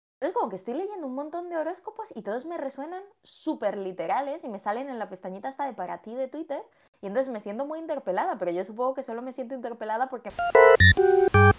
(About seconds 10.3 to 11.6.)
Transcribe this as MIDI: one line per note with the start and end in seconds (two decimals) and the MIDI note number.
10.39 10.50 77
10.55 10.75 69
10.55 10.75 70
10.55 10.75 72
10.55 10.75 76
10.55 10.75 78
10.55 10.75 83
10.80 10.91 42
10.80 10.91 93
10.80 10.91 94
10.97 11.28 66
10.97 11.28 67
11.34 11.51 43
11.34 11.51 68
11.34 11.51 79
11.34 11.51 86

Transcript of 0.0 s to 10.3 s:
Entonces como que estoy leyendo un montón de horóscopos y todos me resuenan súper literales y me salen en la pestañita hasta de para ti de Twitter y entonces me siento muy interpelada, pero yo supongo que solo me siento interpelada porque